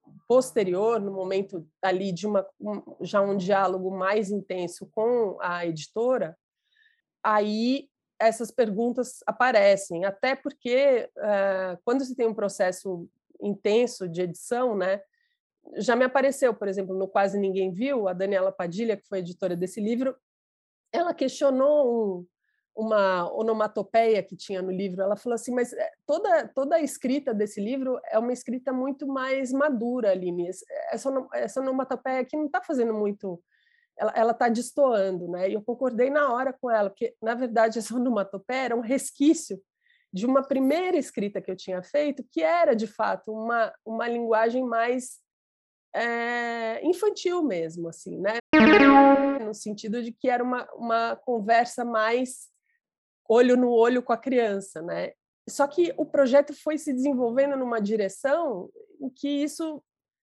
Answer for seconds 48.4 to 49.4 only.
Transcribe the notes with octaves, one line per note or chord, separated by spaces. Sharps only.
D#4
A3
D#4
G#4
C#4